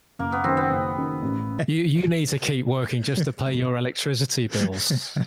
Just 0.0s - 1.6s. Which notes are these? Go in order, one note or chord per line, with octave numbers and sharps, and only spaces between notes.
F#1 A#3
B3
F#2 D#3 C4
B3
F#1
F#2 D#3
A1